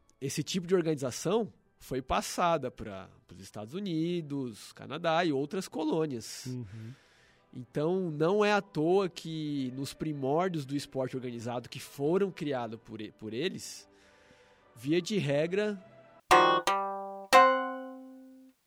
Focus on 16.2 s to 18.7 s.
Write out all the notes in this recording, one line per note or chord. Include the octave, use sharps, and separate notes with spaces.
D#3 F3 G3 F#4
G3
C4 C5 F#5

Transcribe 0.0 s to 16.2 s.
esse tipo de organização foi passada para os Estados Unidos, Canadá e outras colônias. Uhum. Então não é à toa que nos primórdios do esporte organizado que foram criados por, por eles, via de regra,